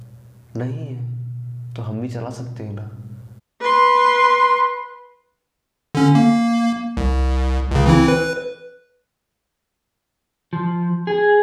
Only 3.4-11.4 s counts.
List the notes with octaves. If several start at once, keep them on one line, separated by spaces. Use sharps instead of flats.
B4 C6
D3 C#4
A#3
C2
C#2 C#3
E3 C4 E4
B4
F3
G#4